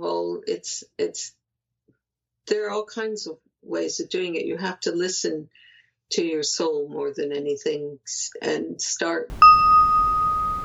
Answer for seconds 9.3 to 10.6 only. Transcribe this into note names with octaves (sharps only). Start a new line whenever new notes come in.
D#6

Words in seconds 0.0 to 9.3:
all, it's it's there are all kinds of ways of doing it. You have to listen to your soul more than anything and start